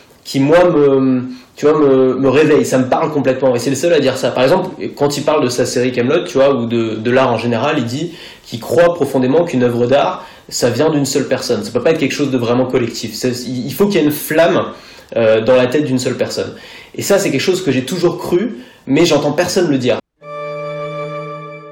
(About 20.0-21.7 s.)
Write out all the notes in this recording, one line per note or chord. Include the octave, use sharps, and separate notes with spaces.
D#3 A4 D5 D6